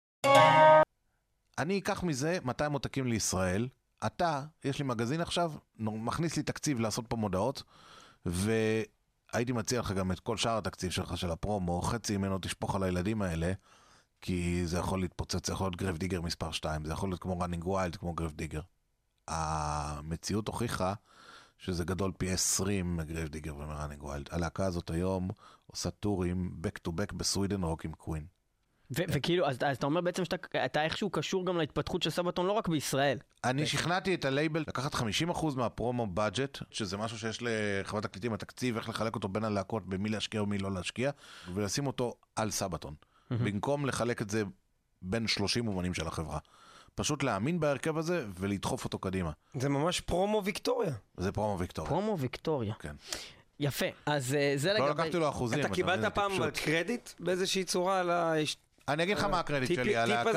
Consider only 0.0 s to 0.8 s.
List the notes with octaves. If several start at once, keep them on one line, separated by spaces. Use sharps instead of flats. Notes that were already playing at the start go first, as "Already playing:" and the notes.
C#4
D#3 D#4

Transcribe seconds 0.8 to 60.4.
אני אקח מזה 200 עותקים לישראל, אתה, יש לי מגזין עכשיו, מכניס לי תקציב לעשות פה מודעות, והייתי מציע לך גם את כל שאר התקציב שלך של הפרומו, חצי ממנו תשפוך על הילדים האלה, כי זה יכול להתפוצץ, זה יכול להיות Grave Digger מספר 2, זה יכול להיות כמו Running Wild, כמו Grave Digger. המציאות הוכיחה שזה גדול פי 20 מ Grave Digger ומ Running Wild. הלהקה הזאת היום עושה טורים back to back ב Sweden Rock עם Queen. ו- וכאילו, אז, אז אתה אומר בעצם שאתה אתה איכשהו קשור גם להתפתחות של Sabaton לא רק בישראל. אני שכנעתי את הלייבל לקחת 50% מה promo budget, שזה משהו שיש לחברת תקליטים התקציב, איך לחלק אותו בין הלהקות, במי להשקיע ומי לא להשקיע, ולשים אותו על Sabaton. במקום לחלק את זה בין 30 אומנים של החברה. פשוט להאמין בהרכב הזה ולדחוף אותו קדימה. זה ממש Primo Victoria. זה Primo Victoria. Primo Victoria. כן. יפה, אז אה, זה לגבי... לא לקחתי לו אחוזים. אתה קיבלת פעם. קרדיט באיזושהי צורה על ה... אני אגיד לך מה הקרדיט שלי,